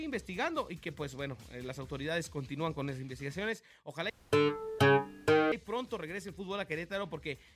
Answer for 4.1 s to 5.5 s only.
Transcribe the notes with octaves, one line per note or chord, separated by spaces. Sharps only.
D3
C#3
D#3